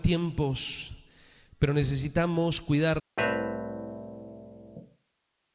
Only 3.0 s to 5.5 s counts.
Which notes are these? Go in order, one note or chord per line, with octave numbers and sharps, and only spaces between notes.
C2 A2 C4 B4 E5 A#5